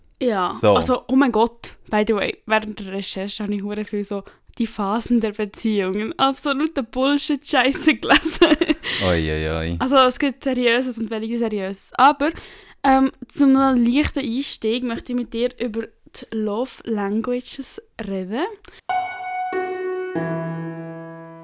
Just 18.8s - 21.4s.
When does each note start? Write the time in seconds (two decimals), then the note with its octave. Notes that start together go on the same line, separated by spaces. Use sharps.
18.89 F#5
19.53 F#4
20.15 E3